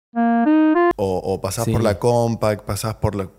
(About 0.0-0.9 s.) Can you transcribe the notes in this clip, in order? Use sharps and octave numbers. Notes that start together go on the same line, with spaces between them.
A#3
D#4
F4